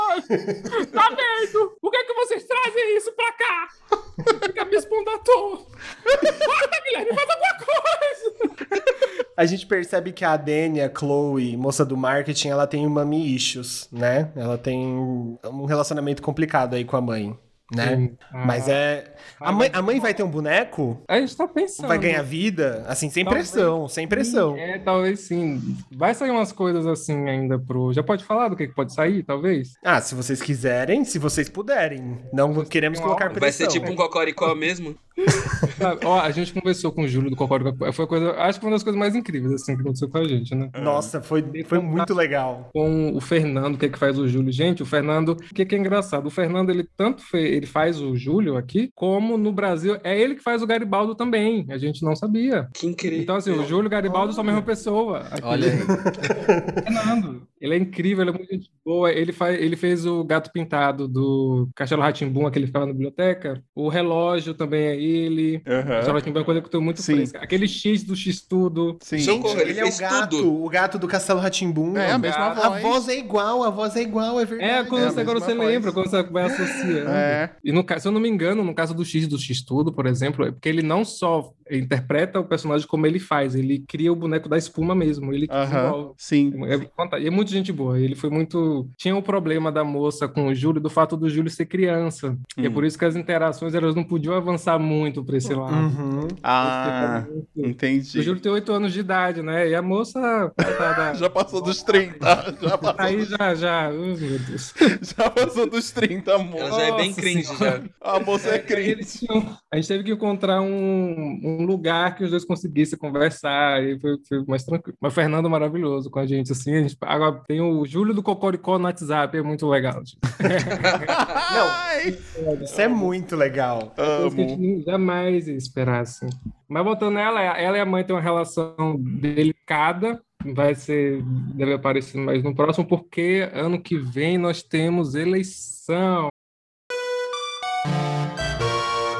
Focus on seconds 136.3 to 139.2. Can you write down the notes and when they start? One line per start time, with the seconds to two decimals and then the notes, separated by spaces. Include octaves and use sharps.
136.90 B4
137.33 D6
137.63 F#5
137.85 D3 F3
138.37 A#1 E5 G6
138.60 A#2 A#4 C#6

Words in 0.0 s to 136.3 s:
Tá vendo? Por que, que vocês trazem isso pra cá? Fica me expondo à toa. Bora, Guilherme, faz alguma coisa. A gente percebe que a Dênia, Chloe, moça do marketing, ela tem mami issues, né? Ela tem um relacionamento complicado aí com a mãe, né? Sim. Mas Ah. é. A mãe, a mãe vai ter um boneco? A gente tá pensando. Vai ganhar vida? Assim, sem Talvez pressão, sem pressão. É, talvez sim. Vai sair umas coisas assim ainda pro. Já pode falar do que pode sair, talvez? Ah, se vocês quiserem, se vocês puderem. Não queremos colocar pressão. Vai ser tipo um cocoricó mesmo? Sabe? Ó, a gente conversou com o Júlio do Cocó. Foi coisa, acho que foi uma das coisas mais incríveis assim, que aconteceu com a gente, né? Nossa, foi, foi muito legal. Com o Fernando, que é que faz o Júlio. Gente, o Fernando, o que, que é engraçado? O Fernando, ele tanto fe- ele faz o Júlio aqui, como no Brasil, é ele que faz o Garibaldo também. A gente não sabia. Que incrível. Então, assim, o Júlio e o Garibaldo são a mesma pessoa. Aqui. Olha aí. Fernando. Ele é incrível, ele é muito gente boa. Ele, faz, ele fez o Gato Pintado do Castelo Ratimbum, aquele que ficava na biblioteca. O relógio também é ele. O Castelo. Ratimbum é uma coisa que eu tenho muito Sim. fresca. Aquele X do X tudo. Sim. Socorro, ele, Ele é o fez gato, tudo. o gato do Castelo Ratimbum. É, a mesma A voz. voz é igual, a voz é igual, é verdade. É, quando É você, agora você voz. lembra, quando você vai associando. É. E no, se eu não me engano, no caso do X do X Tudo, por exemplo, é porque ele não só interpreta o personagem como ele faz, ele cria o boneco da espuma mesmo. Ele desenvolve. Sim. É, e é muito gente boa. Ele foi muito. Tinha o problema da moça com o Júlio, do fato do Júlio ser criança. E é Hum. por isso que as interações elas não podiam avançar muito pra esse lado. Uhum. Ah, muito- entendi. O Júlio tem 8 anos de idade, né? E a moça Já passou dos 30. Já passou, aí já, já. Oh, meu Deus. já passou dos 30, amor. Ela já é bem cringe, Senhora. já. A moça é cringe. tinham- a gente teve que encontrar um, um lugar que os dois conseguissem conversar, e foi, foi mais tranquilo. Mas o Fernando maravilhoso com a gente, assim. A gente agora tem o Júlio do Cocoricó no WhatsApp, é muito legal. Tipo. Ai, Isso é muito legal. Coisa que a amo. gente jamais ia esperar, assim. Mas voltando nela, ela e a mãe têm uma relação delicada. Vai ser, deve aparecer mais no próximo, porque ano que vem nós temos eleição.